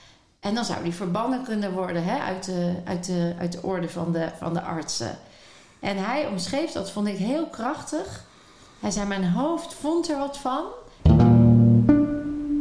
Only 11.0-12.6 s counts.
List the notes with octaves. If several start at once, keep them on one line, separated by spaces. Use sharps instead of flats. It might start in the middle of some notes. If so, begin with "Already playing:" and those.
D#2 A2
A#2 E3 G3
D4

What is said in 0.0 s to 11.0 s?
en dan zou hij verbannen kunnen worden hè, uit, de, uit, de, uit de orde van de, van de artsen. En hij omschreef dat, vond ik heel krachtig. Hij zei, mijn hoofd vond er wat van.